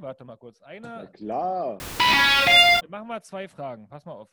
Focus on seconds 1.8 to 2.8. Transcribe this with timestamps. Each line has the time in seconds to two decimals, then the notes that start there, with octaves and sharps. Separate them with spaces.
2.00 C#2 B5
2.14 C#4
2.47 F5